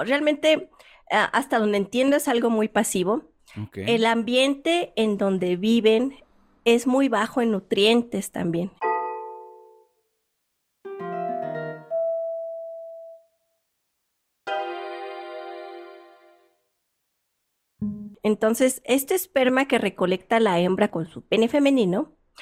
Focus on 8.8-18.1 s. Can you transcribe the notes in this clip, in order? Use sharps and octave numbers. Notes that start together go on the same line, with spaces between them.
F#4 A4 B4 F5 A5 C6
G4
F3
E5
B3
D#3
A#4
E5
F4 G4 B4 D#5 F5 G5
G#3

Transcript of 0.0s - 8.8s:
Realmente, hasta donde entiendo es algo muy pasivo. El ambiente en donde viven es muy bajo en nutrientes también.